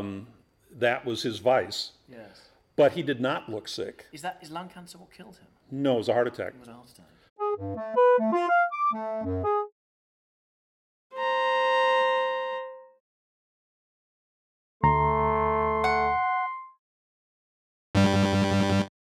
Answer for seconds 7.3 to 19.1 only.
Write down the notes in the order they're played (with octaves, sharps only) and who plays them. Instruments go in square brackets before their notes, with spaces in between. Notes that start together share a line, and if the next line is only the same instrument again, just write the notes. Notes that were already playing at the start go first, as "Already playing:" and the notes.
[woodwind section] G#4
G2
A3
B4
A3
F4
F5
D6
A3
F#2
G#4
[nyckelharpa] C5 A#5
[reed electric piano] D2 A#5 [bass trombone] A3 [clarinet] C6
[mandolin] F#5
[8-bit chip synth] G2 G3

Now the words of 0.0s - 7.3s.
that was his vice Yes. but he did not look sick Is that is lung cancer what killed him? no it was a heart attack It was a heart attack.